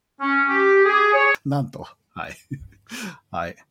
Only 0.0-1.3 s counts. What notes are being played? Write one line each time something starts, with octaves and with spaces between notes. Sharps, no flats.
C#4
G4
G#4
C#5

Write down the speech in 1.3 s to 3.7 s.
なんと、はい。はい。